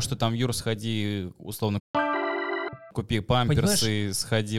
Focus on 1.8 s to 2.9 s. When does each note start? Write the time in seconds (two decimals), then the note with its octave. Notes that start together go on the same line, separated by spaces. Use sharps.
1.95 D4 E5 D6 G6
2.13 F4 G4 B5